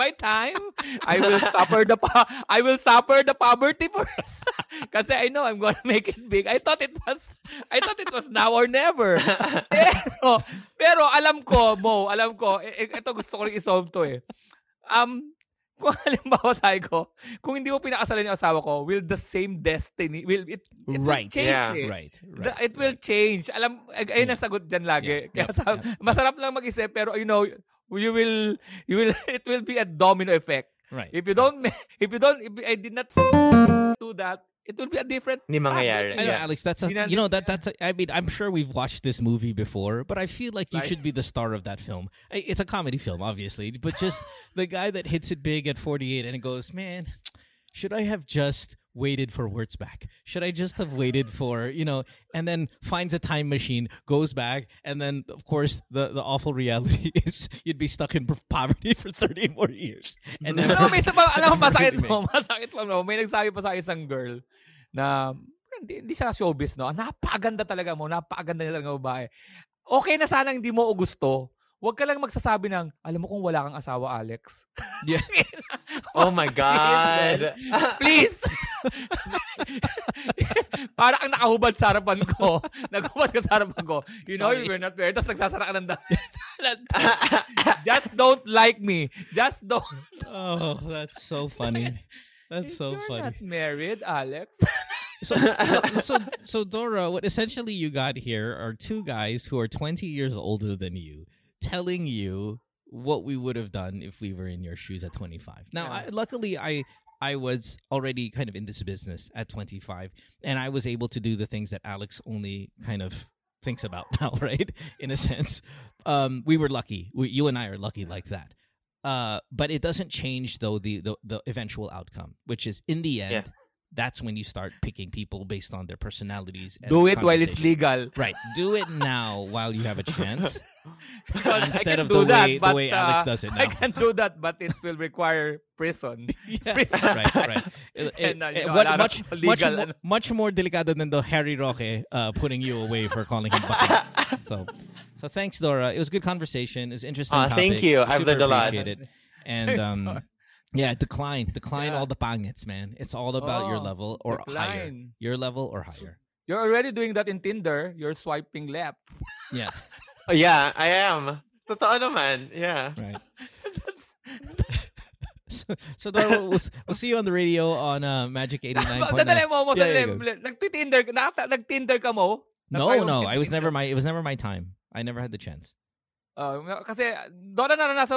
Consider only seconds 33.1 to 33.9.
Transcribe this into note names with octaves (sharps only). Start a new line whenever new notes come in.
C5
D4
A#3
A#3